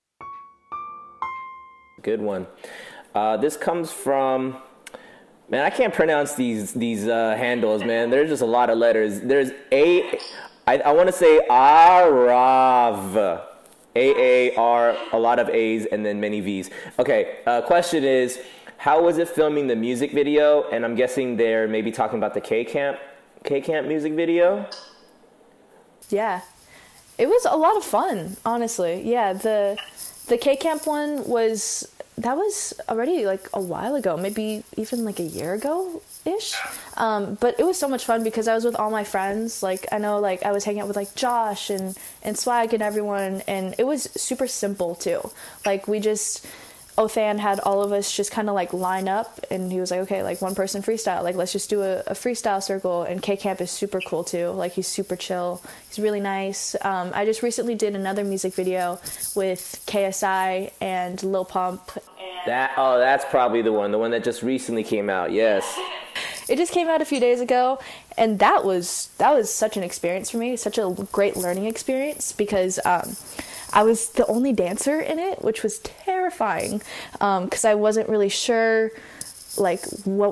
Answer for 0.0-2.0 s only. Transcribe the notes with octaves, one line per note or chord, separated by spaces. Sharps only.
C#6
D6
C6